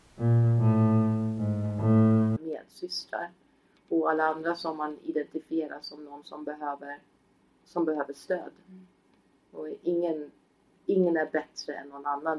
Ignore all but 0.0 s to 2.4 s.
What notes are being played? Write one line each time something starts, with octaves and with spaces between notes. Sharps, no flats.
A#2
A2
G#2
A2